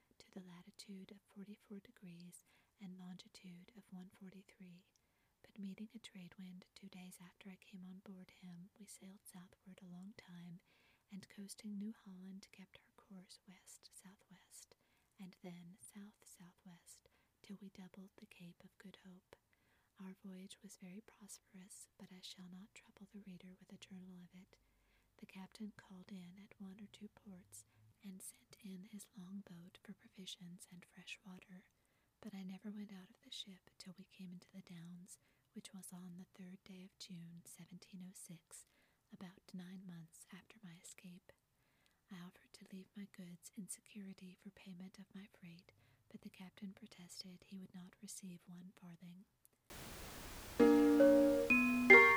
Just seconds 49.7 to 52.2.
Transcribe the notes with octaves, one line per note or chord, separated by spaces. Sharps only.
A#3 D4
C#5
B3 D#7
G4 A#4 C#6 A6 C7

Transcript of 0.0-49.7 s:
to the latitude of 44 degrees and longitude of 143. But meeting a trade wind two days after I came on board him, we sailed southward a long time, and coasting New Holland kept our course west southwest, and then south southwest, till we doubled the Cape of Good Hope. Our voyage was very prosperous, but I shall not trouble the reader with a journal of it. The captain called in at one or two ports and sent in his long boat for provisions and fresh water, but I never went out of the ship till we came into the Downs, which was on the third day of June, 1706, about nine months after my escape. I offered to leave my goods in security for payment of my freight, but the captain protested he would not receive one farthing.